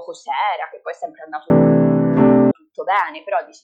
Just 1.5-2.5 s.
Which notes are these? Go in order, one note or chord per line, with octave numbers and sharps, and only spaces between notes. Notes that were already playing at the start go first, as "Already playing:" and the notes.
Already playing: C3 E3 A3 D4
C3 A3 D4